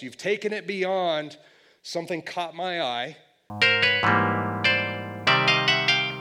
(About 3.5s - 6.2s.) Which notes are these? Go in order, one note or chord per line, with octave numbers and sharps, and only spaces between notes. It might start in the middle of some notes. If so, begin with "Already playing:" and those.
Already playing: G#2
A#4 C5
B4 C#5
G#2 E3 G3 A#3
C5 D5
C3 D#3 G3 C4 D5 E5
D#5 F5
E5 F#5
F5 G5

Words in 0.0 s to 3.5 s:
You've taken it beyond something caught my eye.